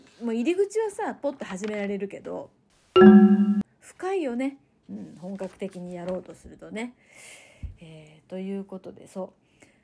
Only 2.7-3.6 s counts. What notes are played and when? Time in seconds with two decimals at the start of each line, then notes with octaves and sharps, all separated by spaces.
2.96 F#4
3.01 G#3
3.06 G3